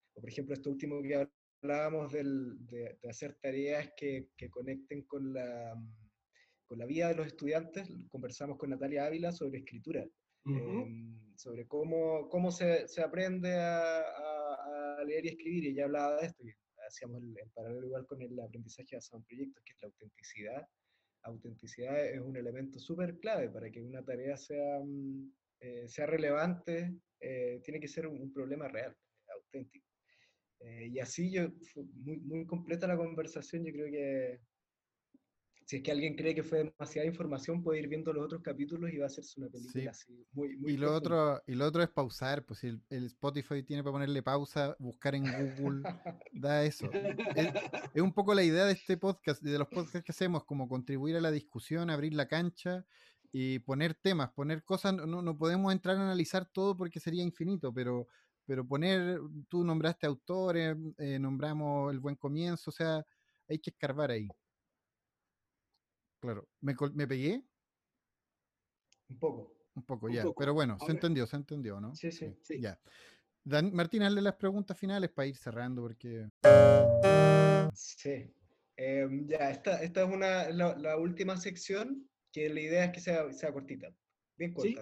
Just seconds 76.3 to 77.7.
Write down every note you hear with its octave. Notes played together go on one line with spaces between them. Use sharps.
F#2 A#2 C#3 D5
D#3 G3